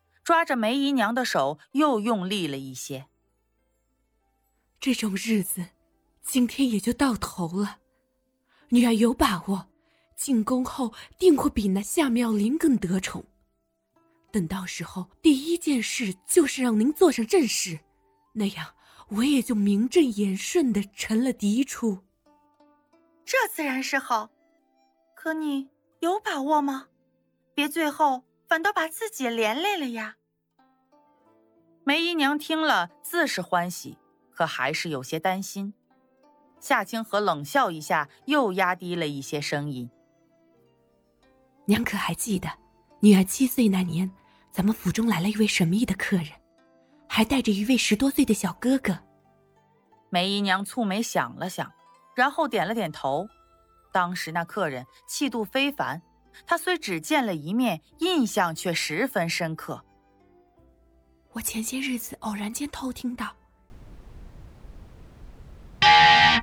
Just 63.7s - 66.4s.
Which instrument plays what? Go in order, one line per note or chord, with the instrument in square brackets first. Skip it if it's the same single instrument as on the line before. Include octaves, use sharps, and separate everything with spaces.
[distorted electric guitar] A#3 G4 [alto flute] G#5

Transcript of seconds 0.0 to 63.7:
抓着梅姨娘的手又用力了一些。这种日子，今天也就到头了。女儿有把握，进宫后定会比那夏妙玲更得宠。等到时候，第一件事就是让您坐上正室，那样我也就名正言顺的成了嫡出。这自然是好，可你有把握吗？别最后反倒把自己连累了呀！梅姨娘听了自是欢喜，可还是有些担心。夏清河冷笑一下，又压低了一些声音：“娘可还记得，女儿七岁那年，咱们府中来了一位神秘的客人，还带着一位十多岁的小哥哥。”梅姨娘蹙眉想了想，然后点了点头。当时那客人气度非凡，他虽只见了一面，印象却十分深刻。我前些日子偶然间偷听到，